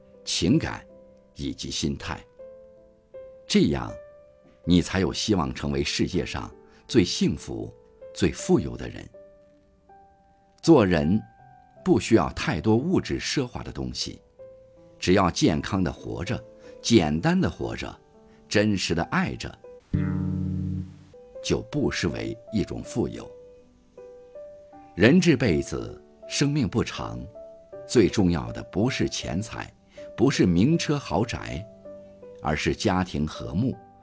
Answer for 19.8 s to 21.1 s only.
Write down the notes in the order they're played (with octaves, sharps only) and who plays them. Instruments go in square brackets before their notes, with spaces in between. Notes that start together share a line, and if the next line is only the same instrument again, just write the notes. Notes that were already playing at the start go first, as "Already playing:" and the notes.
[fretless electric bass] F#2 D3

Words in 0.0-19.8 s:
情感以及心态，这样，你才有希望成为世界上最幸福、最富有的人。做人不需要太多物质奢华的东西，只要健康的活着，简单的活着，真实的爱着，